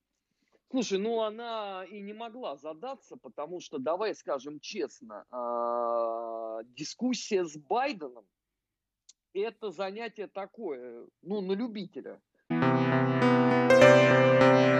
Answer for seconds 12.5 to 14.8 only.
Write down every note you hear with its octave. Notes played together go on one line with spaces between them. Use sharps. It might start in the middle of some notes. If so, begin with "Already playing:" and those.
Already playing: E3 B3
C3
C3
B3
B3
C5
C3 D5
C3
C3